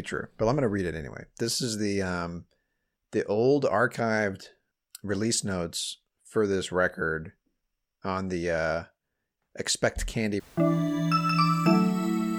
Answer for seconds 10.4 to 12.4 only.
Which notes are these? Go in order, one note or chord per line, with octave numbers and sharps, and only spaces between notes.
E3 D4
E6
E6
D6
F#3 A3 E4 E6